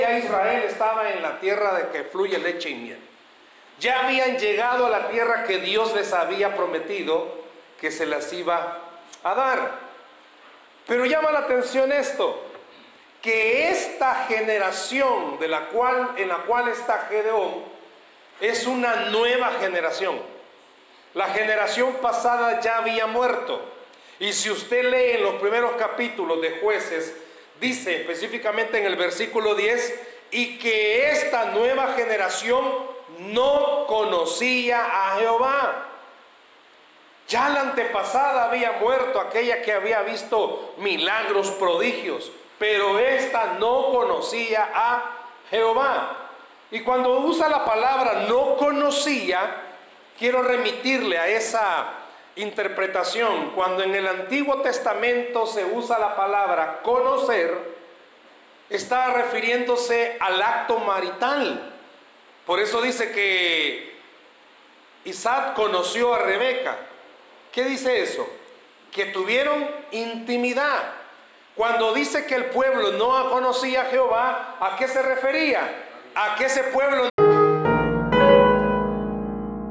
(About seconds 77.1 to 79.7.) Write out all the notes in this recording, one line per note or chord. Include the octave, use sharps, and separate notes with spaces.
D#3 G#4
A#1 A#4
G#3 B4
C#5
B4